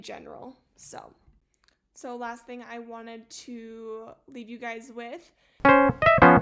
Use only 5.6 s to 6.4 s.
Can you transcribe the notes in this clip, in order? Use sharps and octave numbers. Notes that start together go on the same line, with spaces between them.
C#4 C5
D#5 E5
F3 B3 C#4 C5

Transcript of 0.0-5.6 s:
general. So, so last thing I wanted to leave you guys with